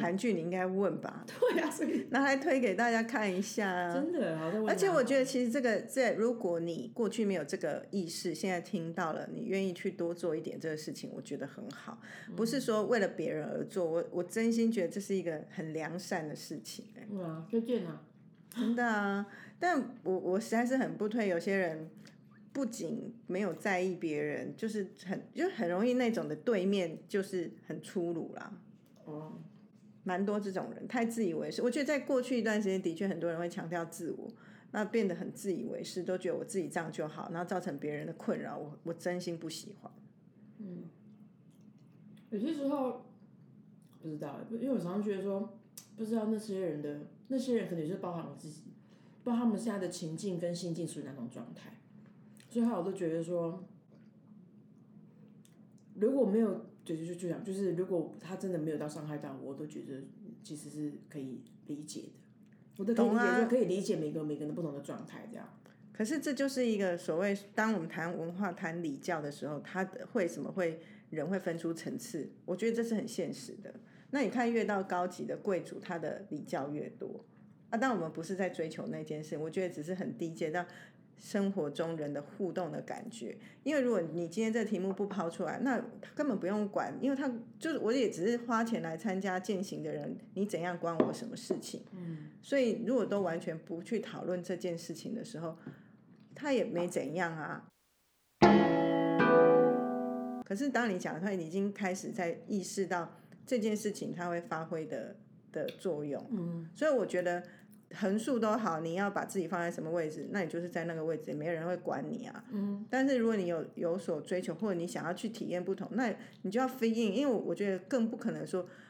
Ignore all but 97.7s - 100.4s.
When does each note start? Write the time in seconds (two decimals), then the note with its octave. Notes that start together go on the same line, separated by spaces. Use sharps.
98.42 E3 G#3 C#4 F4 A4
99.19 A3 B3 G4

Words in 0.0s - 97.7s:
韩剧，你应该问吧， 对啊，所以拿来推给大家看一下啊。真的。而且我觉得，其实这个在，如果你过去没有这个意识，现在听到了，你愿意去多做一点这个事情，我觉得很好。不是说为了别人而做，我我真心觉得这是一个很良善的事情、哎，对啊，推荐啊。真的啊。但我我实在是很不推有些人。不仅没有在意别人，就是很就很容易那种的对面就是很粗鲁啦。哦，蛮多这种人太自以为是。我觉得在过去一段时间，的确很多人会强调自我，那变得很自以为是，都觉得我自己这样就好，然后造成别人的困扰。我我真心不喜欢。嗯有些时候不知道，因为我常常觉得说，不知道那些人的那些人可能是包含我自己，不知道他们现在的情境跟心境属于哪种状态，所以后来我都觉得说，如果没有，就就就这样，就是如果他真的没有到伤害到我，我都觉得其实是可以理解的，我都可以理懂啊解，就可以理解每个每个人的不同的状态，这样。可是这就是一个所谓，当我们谈文化、谈礼教的时候，他的会什么会人会分出层次？我觉得这是很现实的。那你看，越到高级的贵族，他的礼教越多啊。但我们不是在追求那件事，我觉得只是很低阶到生活中人的互动的感觉。因为如果你今天这题目不抛出来，那他根本不用管，因为他就是我也只是花钱来参加践行的人，你怎样关我什么事情？嗯。所以如果都完全不去讨论这件事情的时候，他也没怎样啊。